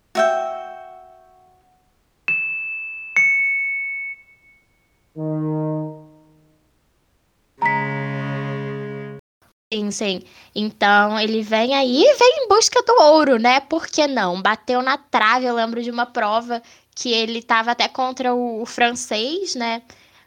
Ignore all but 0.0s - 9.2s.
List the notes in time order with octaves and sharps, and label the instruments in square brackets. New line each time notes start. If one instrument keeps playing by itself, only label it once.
[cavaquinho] F#4 E5 G5
[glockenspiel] E7
C#7
[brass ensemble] D#3
[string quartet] C#3 [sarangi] G#3 [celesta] A#5 B6